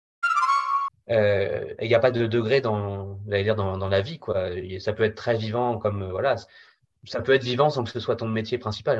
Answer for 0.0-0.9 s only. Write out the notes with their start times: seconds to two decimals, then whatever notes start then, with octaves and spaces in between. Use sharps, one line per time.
0.23 F6
0.29 E6
0.35 D6
0.41 C6
0.47 C#6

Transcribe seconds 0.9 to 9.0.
Euh, il n'y a pas de degré dans, dire dans, dans, la vie, quoi. Ça peut être très vivant, comme voilà. Ça peut être vivant sans que ce soit ton métier principal.